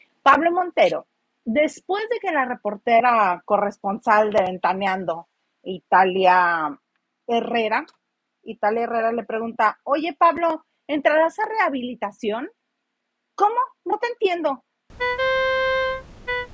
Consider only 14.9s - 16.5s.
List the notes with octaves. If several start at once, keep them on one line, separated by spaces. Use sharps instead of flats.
B4
C5
B4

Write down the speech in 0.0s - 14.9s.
Pablo Montero, después de que la reportera corresponsal de Ventaneando, Italia Herrera, Italia Herrera le pregunta, oye Pablo, ¿entrarás a rehabilitación? ¿Cómo? No te entiendo.